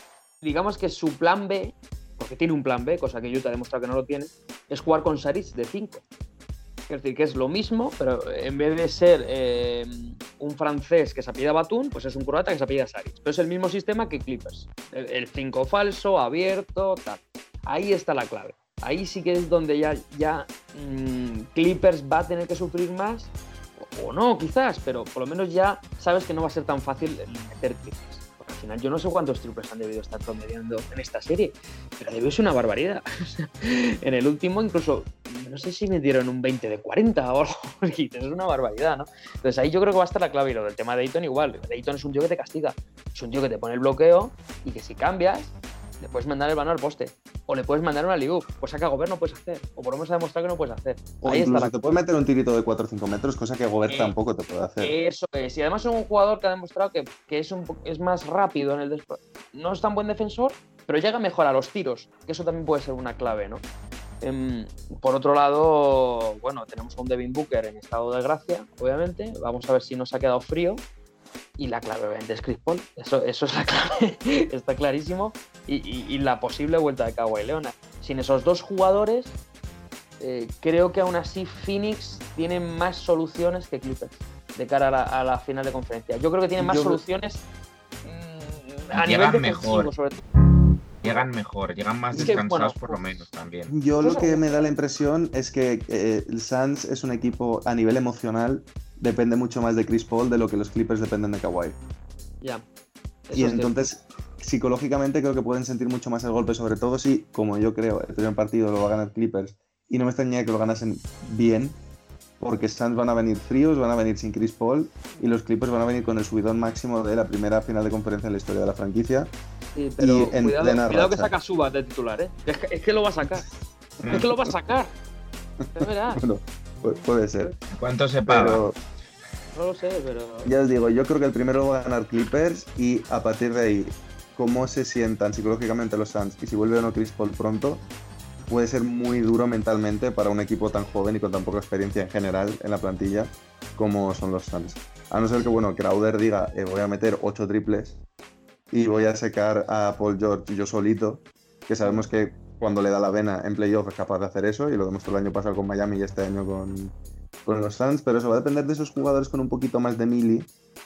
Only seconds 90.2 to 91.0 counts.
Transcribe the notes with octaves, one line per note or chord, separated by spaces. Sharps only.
C#2 C#3 F3